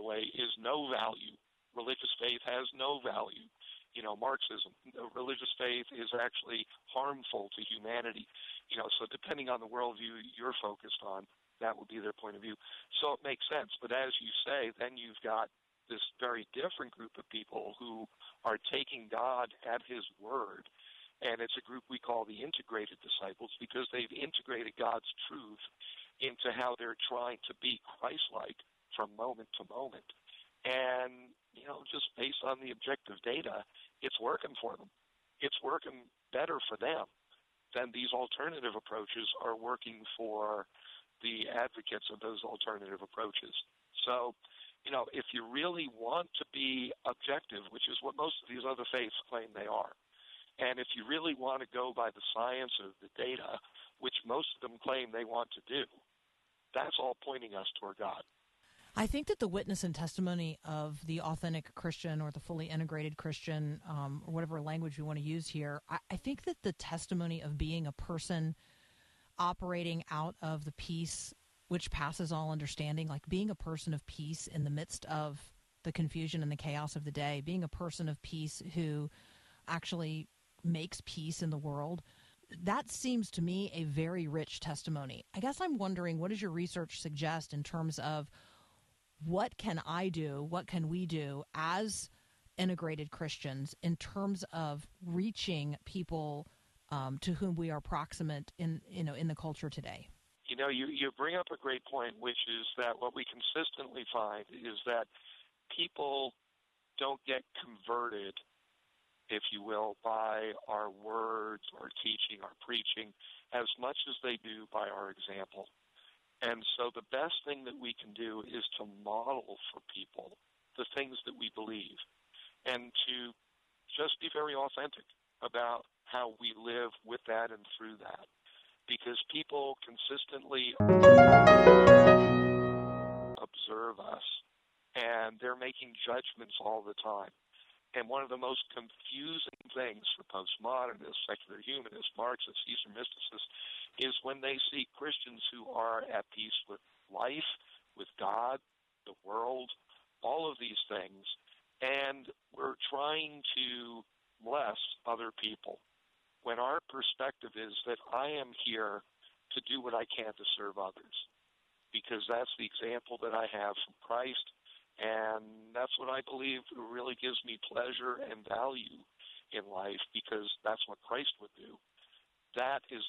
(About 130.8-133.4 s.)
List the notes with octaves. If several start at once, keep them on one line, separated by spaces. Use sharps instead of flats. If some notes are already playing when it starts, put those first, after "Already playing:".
Already playing: G#2
F#3
B2 C#5
F5
B1
F5
B1 D#5
F#3 B4
B2 C#5
F#3 D#5
B2